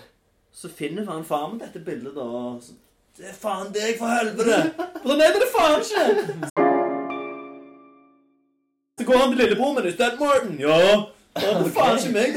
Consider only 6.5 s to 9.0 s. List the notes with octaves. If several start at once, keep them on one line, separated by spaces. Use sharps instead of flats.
C#4 E4 F4 G#4 D5 C6
D6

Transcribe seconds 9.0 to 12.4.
Så går han til lillebroren min. Is that Martin? Ja. Det er faen ikke meg.